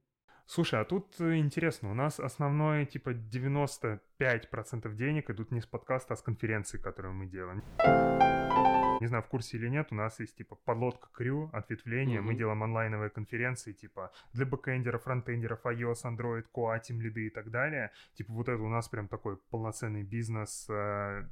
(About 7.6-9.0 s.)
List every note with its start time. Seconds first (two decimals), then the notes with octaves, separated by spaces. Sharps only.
7.79 E5
7.84 C3 E3 A3 C4 F5
8.21 G5
8.50 B5
8.56 C3 G3 C4 A5
8.65 G5
8.74 A5
8.83 B5